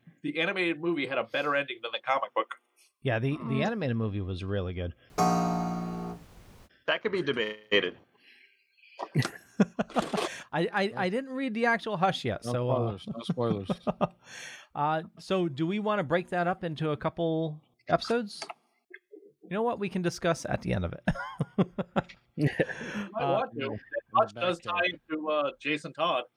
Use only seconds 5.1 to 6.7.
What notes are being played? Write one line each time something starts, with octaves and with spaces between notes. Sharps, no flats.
A#1 F3 D#4 F#5 C#6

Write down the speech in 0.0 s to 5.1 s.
the animated movie had a better ending than the comic book. Yeah, the the animated movie was really good.